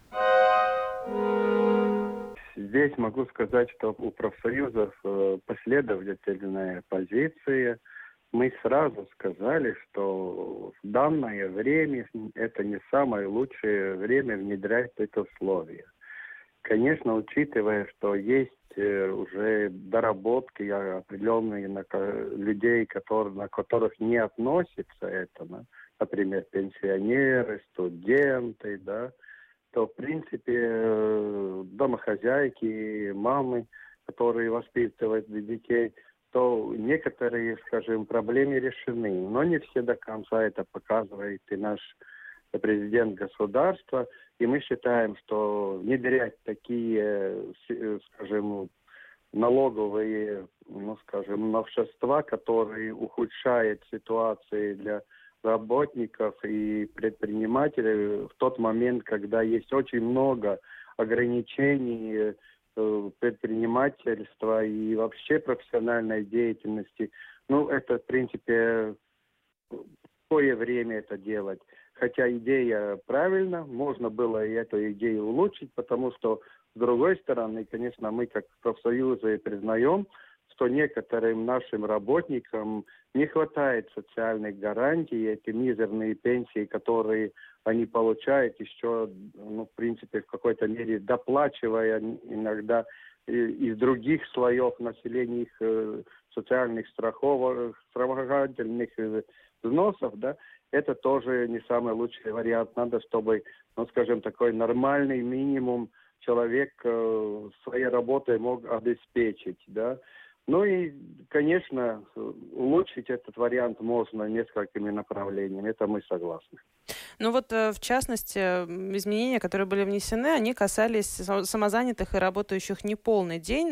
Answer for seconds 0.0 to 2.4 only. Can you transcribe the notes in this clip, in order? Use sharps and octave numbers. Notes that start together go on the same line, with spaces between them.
C5 D#5 F#5
G#3 B3 A#4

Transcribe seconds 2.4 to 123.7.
здесь могу сказать, что у профсоюзов э, последовательная позиция. Мы сразу сказали, что в данное время это не самое лучшее время внедрять это условие. Конечно, учитывая, что есть э, уже доработки определенные на людей, которые, на которых не относится это, например, пенсионеры, студенты, да, то, в принципе, э, домохозяйки, мамы, которые воспитывают детей, то некоторые, скажем, проблемы решены. Но не все до конца это показывает и наш президент государства. И мы считаем, что внедрять такие, э, скажем, налоговые, ну, скажем, новшества, которые ухудшают ситуацию для работников и предпринимателей в тот момент, когда есть очень много ограничений э, предпринимательства и вообще профессиональной деятельности. Ну, это, в принципе, какое время это делать. Хотя идея правильна, можно было и эту идею улучшить, потому что, с другой стороны, конечно, мы как профсоюзы признаем, что некоторым нашим работникам не хватает социальных гарантий, эти мизерные пенсии, которые они получают еще, ну, в принципе, в какой-то мере доплачивая иногда из других слоев населения их э, социальных страховок, страховательных э, взносов, да, это тоже не самый лучший вариант. Надо, чтобы, ну, скажем, такой нормальный минимум человек э, своей работой мог обеспечить, да. Ну и, конечно, улучшить этот вариант можно несколькими направлениями, это мы согласны. Ну вот, э, в частности, изменения, которые были внесены, они касались самозанятых и работающих не полный день.